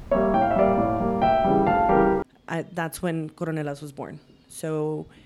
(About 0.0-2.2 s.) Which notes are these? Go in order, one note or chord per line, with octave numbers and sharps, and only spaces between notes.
G3 A#3 C#5 E5
A2 G5
F5
E5
G3 A#3 D5 F5
A2
G3 A#3
D2 E5 G5
C#3 E3 G3
D2 F5 A5
C#3 E3 G3 G4 A#4
G4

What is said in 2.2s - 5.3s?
That's when Coronelas was born. So